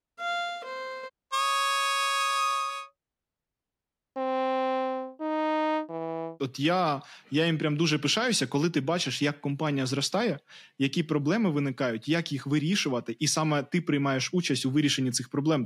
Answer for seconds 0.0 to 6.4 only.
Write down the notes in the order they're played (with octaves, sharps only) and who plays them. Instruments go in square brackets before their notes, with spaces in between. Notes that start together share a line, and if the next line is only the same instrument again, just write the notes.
[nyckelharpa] F5
C5
[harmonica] C#5 D#6
[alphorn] C4
D#4
E3